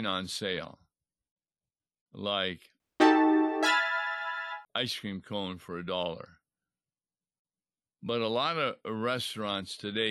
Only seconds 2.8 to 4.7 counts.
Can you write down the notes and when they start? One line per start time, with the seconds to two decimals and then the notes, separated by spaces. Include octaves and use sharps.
3.00 D#4 F#4 G4 A4 A5
3.63 E5 G#5 B5 F6 A6